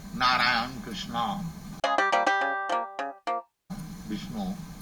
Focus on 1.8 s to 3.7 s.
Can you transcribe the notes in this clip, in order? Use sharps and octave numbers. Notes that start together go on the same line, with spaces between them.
C#3 G#3 G#4
G3 G4
F3 G3 A#3 G4
G3 G4
C#3
F3 A#3
C#3
F3 A#3